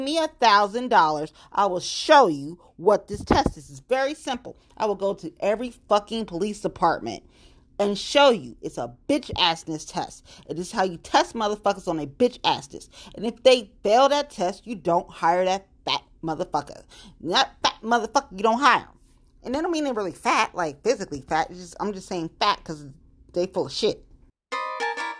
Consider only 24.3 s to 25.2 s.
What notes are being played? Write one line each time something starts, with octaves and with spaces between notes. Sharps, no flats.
C5 D5 D#5 B5
A#4 G#5 A5
E4 A#4 C#5 D5